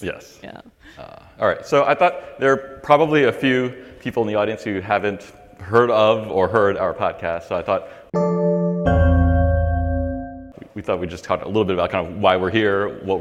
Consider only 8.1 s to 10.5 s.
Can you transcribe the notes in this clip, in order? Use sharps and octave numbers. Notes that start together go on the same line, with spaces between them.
F3 A4 D5
G#1 E2 C4 C#5 F5 G6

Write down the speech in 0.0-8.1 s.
Yes. Yeah. Uh, all right. So I thought there are probably a few people in the audience who haven't heard of or heard our podcast. So I thought